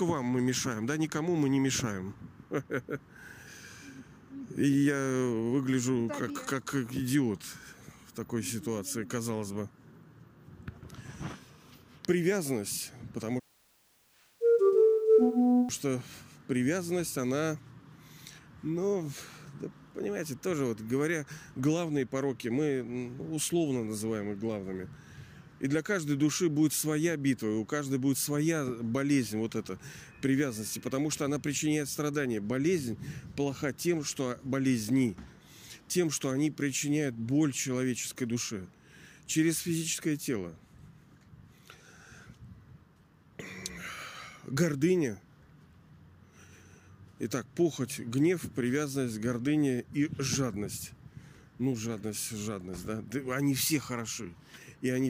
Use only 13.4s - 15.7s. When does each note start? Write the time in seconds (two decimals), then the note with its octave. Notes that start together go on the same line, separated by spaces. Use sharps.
14.42 A#4
14.60 G4
14.74 A4
15.07 A4
15.20 B3
15.35 B3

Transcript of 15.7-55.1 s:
что привязанность, она, ну, понимаете, тоже вот говоря, главные пороки, мы условно называем их главными. И для каждой души будет своя битва, у каждой будет своя болезнь, вот эта привязанности, потому что она причиняет страдания. Болезнь плоха тем, что болезни, тем, что они причиняют боль человеческой душе через физическое тело. Гордыня Итак, похоть, гнев, привязанность, гордыня и жадность. Ну, жадность, жадность, да. Они все хороши. И они